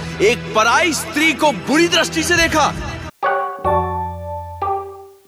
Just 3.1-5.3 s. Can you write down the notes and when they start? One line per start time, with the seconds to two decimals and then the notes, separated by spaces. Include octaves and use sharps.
3.23 G4 C#5 F#5
3.64 F2 F#4 D5 A5
4.62 G4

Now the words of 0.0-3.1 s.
एक पराई स्त्री को बुरी दृष्टि से देखा।